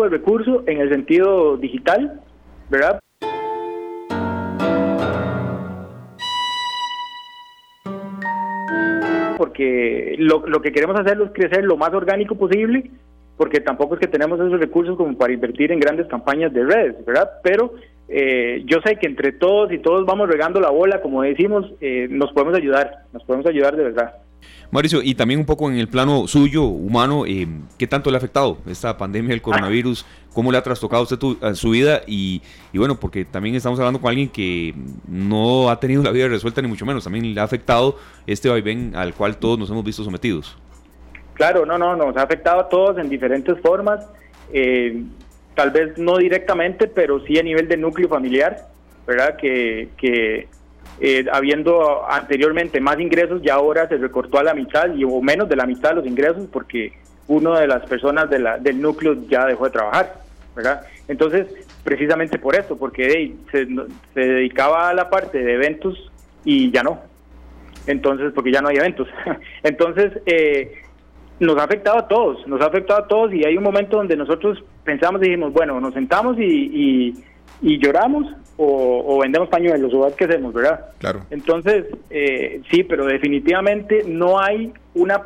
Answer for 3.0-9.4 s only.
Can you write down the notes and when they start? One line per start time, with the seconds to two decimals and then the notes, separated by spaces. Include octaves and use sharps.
3.22 F4 A4
4.10 F#2 A#3 D4
4.60 G3 C#4 E4 A4 B4 E5
4.98 C#2 F#2 B2 D3 F5 F#5
5.13 C#2 F#2 B2
6.19 B5
7.86 G3
8.22 A#5 A#6
8.68 A#1 F2 E4 G6
9.02 G#3 E4 F#4 G#4 A4 E5